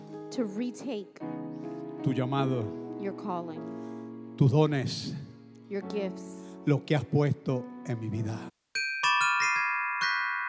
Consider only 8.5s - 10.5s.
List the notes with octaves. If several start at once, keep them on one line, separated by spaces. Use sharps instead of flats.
G6 D7 D#7
B5 C#6 D6 A6 E7
F6 D#7
A#6 C7 D#7
G#6
C#6 F#6 G6 A#6 B6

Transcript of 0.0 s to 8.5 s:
to retake tu llamado, your calling, tus dones, your gifts, lo que has puesto en mi vida.